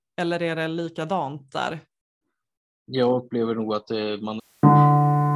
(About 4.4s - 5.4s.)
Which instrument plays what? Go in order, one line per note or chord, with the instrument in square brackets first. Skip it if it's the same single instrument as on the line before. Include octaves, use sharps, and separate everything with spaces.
[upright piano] D3